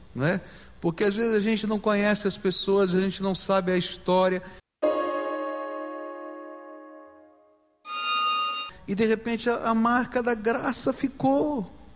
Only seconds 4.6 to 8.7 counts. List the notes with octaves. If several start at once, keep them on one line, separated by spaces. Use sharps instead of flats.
D#4 F4 G#4 C#5
D#6 F6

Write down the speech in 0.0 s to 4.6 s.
não é? Porque às vezes a gente não conhece as pessoas, a gente não sabe a história,